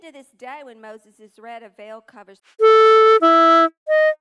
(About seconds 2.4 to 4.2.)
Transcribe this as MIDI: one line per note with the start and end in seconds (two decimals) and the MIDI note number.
2.60 3.17 69
3.21 3.65 64
3.88 4.09 75